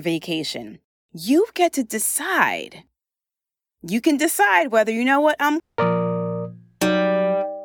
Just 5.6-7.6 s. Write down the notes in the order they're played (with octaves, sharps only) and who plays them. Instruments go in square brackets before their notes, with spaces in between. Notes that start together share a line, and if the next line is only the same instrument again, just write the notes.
[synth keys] A#2 F3 [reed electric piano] A#4 D5 D#6
[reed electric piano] F#3 [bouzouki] G3 [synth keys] D#4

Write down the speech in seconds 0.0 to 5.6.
vacation? You get to decide. You can decide whether, you know what, I'm